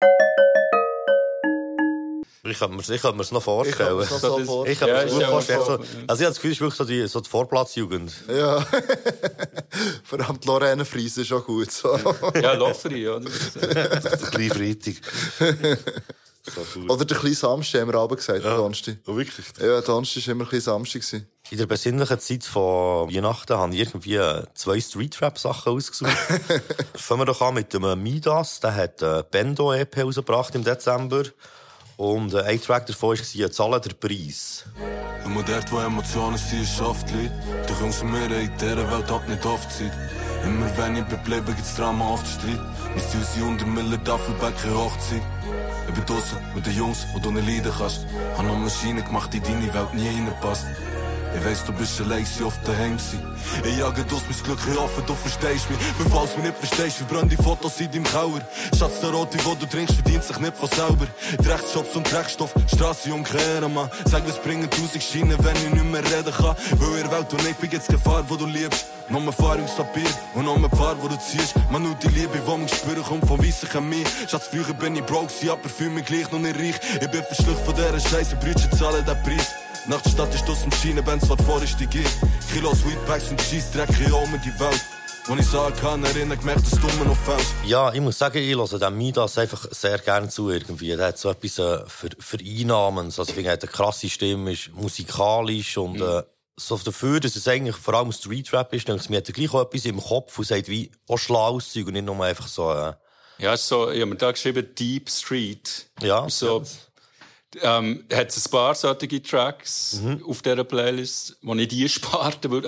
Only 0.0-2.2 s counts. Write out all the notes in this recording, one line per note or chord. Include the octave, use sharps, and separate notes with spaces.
C#5 F#5
D#5
C#5
D#5
A#4 F5
C#5
D#4
D#4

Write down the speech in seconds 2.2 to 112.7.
Ich kann mir ich kann mir's noch Ich kann vorstellen. mir so das- vorstellen. Ich kann Ja, mir ist gut ja vorstellen. So, so, ja. also ich habe das Gefühl, es ist wirklich so die, so die Vorplatzjugend. Ja. Vor allem die Lorraine Friese ist auch gut. So. Ja, Lofferi? Der kleine Freitag. Oder der kleine Samstag, haben wir aber gesagt, der Donnerstag. Oh, wirklich? Ja, Donnerstag war immer ein bisschen Samstag. gewesen. In der besinnlichen Zeit von Weihnachten habe ich irgendwie zwei Street-Rap-Sachen ausgesucht. Fangen wir doch an mit dem Midas. Der hat äh, Bendo EP rausgebracht im Dezember. Und äh, ein Track davon war «Zahlen der Preis». Immer dort, wo Emotionen sind. Doch und wir in Welt hat nicht oft Zeit. Immer wenn ich bleibe, gibt's Drama den Streit. Mein Ziel sind unter Miller, Daffelback, keine Hochzeit. Ich bin draussen mit den Jungs, wo du nicht leiden kannst. Hab noch Maschinen gemacht, die deine Welt nie reinpasst. Ich weiss, du bist allein, oft daheim gewesen. Ich jage aus mein Glück, ich hoffe, du verstehst mich. Bevor du mich nicht verstehst, verbrenn die Fotos in deinem Keller. Schatz, der Rote, wo du trinkst, verdient sich nicht von selber. Drecksjobs und Dreckstoff, Strasse und Kehren, Mann. Sag, was bringen tausend Schienen, wenn ich nicht mehr reden kann. Weil ihr Welt und ich bin jetzt Gefahr, wo du liebst. Noch mehr Erfahrungspapier und noch mehr Paar, wo du ziehst. Man nur die Liebe, die mich spüren, kommt von weissen Chemie. Schatz, früher bin ich broke, sie aber fühl mich gleich noch nicht reich. Ich bin verschluckt von dieser Scheiße, Brüche zahlen den Preis. Nach der Stadt ist aus dem Schienenband, was vor ist die Gier. Kilos Weedpacks und Scheissdreck, ich um die Welt. Wenn ich sagen kann, erinnere gemerkt, dass du immer noch fällst. Ja, ich muss sagen, ich höre dem Midas einfach sehr gerne zu irgendwie. Der hat so etwas äh, für, Vereinnahmens. Also ich finde, er hat eine krasse Stimme, ist musikalisch und äh, so dafür, dass es eigentlich vor allem Streetrap ist, denke ich, mir hat er gleich auch etwas im Kopf und sagt wie auch schlaues Zeug und nicht nur einfach so... Äh, Ja, ist so, ich habe mir da geschrieben, Deep Street. Ja. So, ähm, hat es ein paar solche Tracks auf dieser Playlist, wo ich die sparten würde.